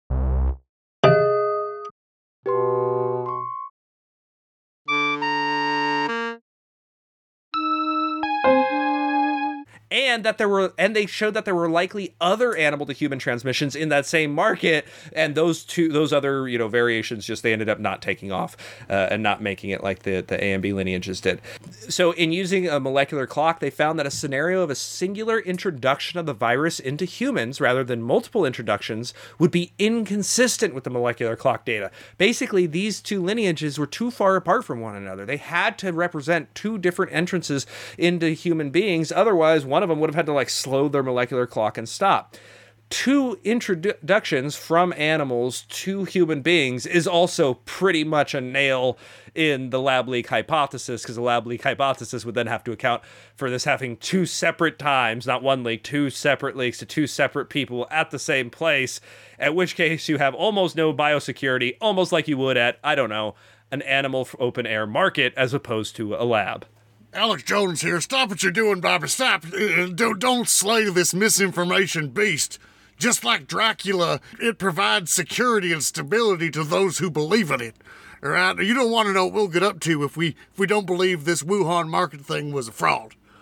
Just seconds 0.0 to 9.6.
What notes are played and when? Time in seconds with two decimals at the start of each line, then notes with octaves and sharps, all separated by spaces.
0.10 C2
1.04 C3 G#4 D#5 D#6
2.46 B2 G4 B4 C6
3.26 C6 C#6
4.88 D3 D6
5.22 A#5
6.08 A#3
7.54 D#4 E6
8.23 G#5
8.44 C4 C5
8.70 D4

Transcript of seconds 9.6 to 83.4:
and that there were and they showed that there were likely other animal to human transmissions in that same market and those two those other you know variations just they ended up not taking off uh, and not making it like the the A and B lineages did. So in using a molecular clock they found that a scenario of a singular introduction of the virus into humans rather than multiple introductions would be inconsistent with the molecular clock data. Basically these two lineages were too far apart from one another. They had to represent two different entrances into human beings. Otherwise one of them would have had to like slow their molecular clock and stop. Two introductions from animals to human beings is also pretty much a nail in the lab leak hypothesis because the lab leak hypothesis would then have to account for this having two separate times, not one leak, two separate leaks to two separate people at the same place, at which case you have almost no biosecurity, almost like you would at, I don't know, an animal open air market as opposed to a lab. Alex Jones here. Stop what you're doing, Bobby. Stop. Uh, don't, don't slay this misinformation beast. Just like Dracula, it provides security and stability to those who believe in it. All right? You don't want to know what we'll get up to if we if we don't believe this Wuhan market thing was a fraud.